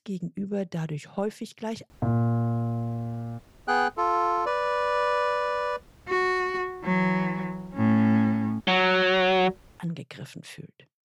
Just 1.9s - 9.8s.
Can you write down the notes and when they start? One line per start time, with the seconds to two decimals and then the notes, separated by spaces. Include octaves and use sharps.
2.02 A#2
3.68 B3 G#4 G5 F#6
3.97 F4 A4
4.46 B4 D5
6.08 F#4
6.84 E3 F#3
7.74 A2 C#4
8.68 F#3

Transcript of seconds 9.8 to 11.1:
angegriffen fühlt.